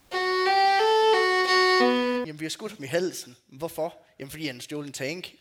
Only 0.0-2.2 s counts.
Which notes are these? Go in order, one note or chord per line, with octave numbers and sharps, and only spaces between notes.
F#4
G4
A4
F#4
F#4
B3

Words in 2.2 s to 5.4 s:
Jamen, vi har skudt ham i halsen. Hvorfor? Jamen, fordi han stjålet en tank.